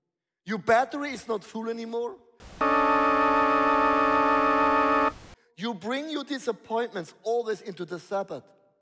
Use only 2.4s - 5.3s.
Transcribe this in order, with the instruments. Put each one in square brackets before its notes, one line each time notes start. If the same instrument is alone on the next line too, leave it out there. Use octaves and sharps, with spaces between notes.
[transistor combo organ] C#4 D4 A4 D#5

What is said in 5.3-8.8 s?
You bring your disappointments always into the Sabbath.